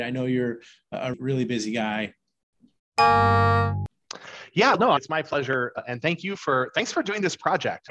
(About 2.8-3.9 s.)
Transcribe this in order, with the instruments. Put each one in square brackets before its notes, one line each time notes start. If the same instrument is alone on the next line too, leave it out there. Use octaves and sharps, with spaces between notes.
[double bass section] G1 [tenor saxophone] A#3 [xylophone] G#5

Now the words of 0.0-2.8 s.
I know you're a really busy guy.